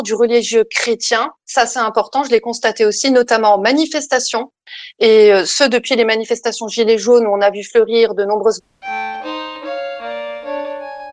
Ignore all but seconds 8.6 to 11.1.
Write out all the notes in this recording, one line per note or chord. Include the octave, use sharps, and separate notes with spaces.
A3 G5
D#4 C5
C#5 F5
A#3 D5
D4 C#5
G#5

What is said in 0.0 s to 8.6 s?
du religieux chrétien, ça c'est important, je l'ai constaté aussi, notamment en manifestation, et euh, ce depuis les manifestations Gilets jaunes où on a vu fleurir de nombreuses